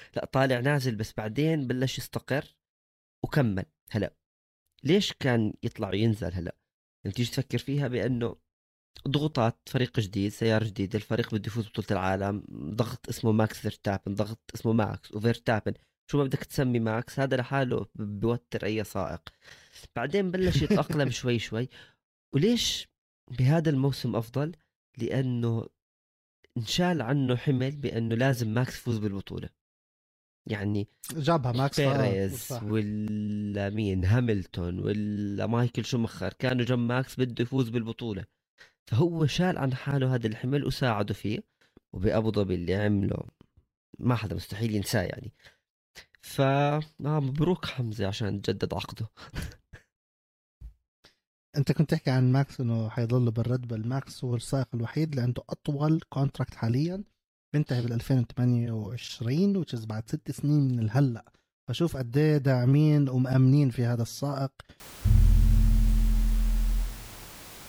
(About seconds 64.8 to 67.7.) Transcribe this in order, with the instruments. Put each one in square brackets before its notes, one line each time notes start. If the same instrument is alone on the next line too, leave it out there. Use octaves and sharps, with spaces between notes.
[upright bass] E1 A2